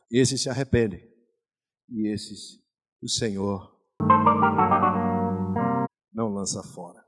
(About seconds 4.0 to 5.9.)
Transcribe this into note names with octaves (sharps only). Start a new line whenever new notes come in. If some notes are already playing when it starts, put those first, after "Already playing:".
Already playing: G2 D#3 A3
A4 C5
A#4 D5
G4 A#4
G2 F#3 A#3 F#4 A4
D#4 G4
D4 F#4
A#3
C3 G3 A#3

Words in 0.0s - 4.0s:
Esses se arrependem e esses o Senhor